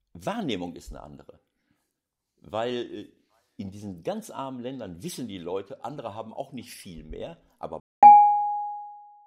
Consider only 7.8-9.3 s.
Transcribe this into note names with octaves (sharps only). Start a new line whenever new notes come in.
G#5